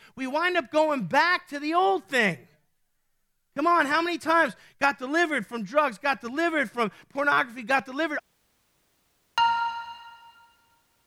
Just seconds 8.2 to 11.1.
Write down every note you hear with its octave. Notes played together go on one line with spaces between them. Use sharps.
A#5 F6